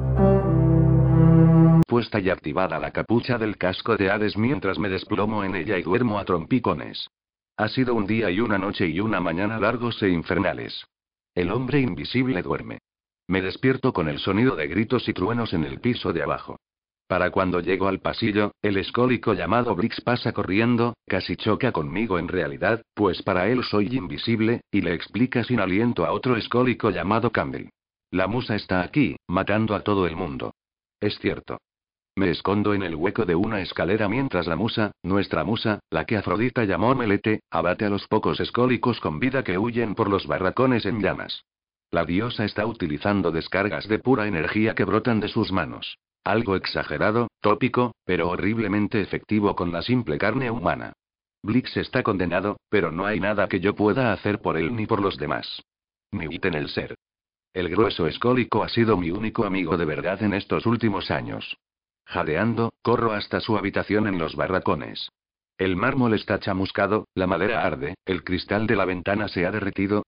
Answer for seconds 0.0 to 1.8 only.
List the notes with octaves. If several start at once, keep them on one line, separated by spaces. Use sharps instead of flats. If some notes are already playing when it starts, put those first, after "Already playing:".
Already playing: C2 C3
G3
C2 C3 E3
E3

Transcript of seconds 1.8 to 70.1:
puesta y activada la capucha del casco de Hades mientras me desplomo en ella y duermo a trompicones. Ha sido un día y una noche y una mañana largos e infernales. El hombre invisible duerme. Me despierto con el sonido de gritos y truenos en el piso de abajo. Para cuando llego al pasillo, el escólico llamado Brix pasa corriendo, casi choca conmigo en realidad, pues para él soy invisible, y le explica sin aliento a otro escólico llamado Campbell. La musa está aquí, matando a todo el mundo. Es cierto. Me escondo en el hueco de una escalera mientras la musa, nuestra musa, la que Afrodita llamó Melete, abate a los pocos escólicos con vida que huyen por los barracones en llamas. La diosa está utilizando descargas de pura energía que brotan de sus manos. Algo exagerado, tópico, pero horriblemente efectivo con la simple carne humana. Blix está condenado, pero no hay nada que yo pueda hacer por él ni por los demás. Ni en el ser. El grueso escólico ha sido mi único amigo de verdad en estos últimos años. Jadeando, corro hasta su habitación en los barracones. El mármol está chamuscado, la madera arde, el cristal de la ventana se ha derretido,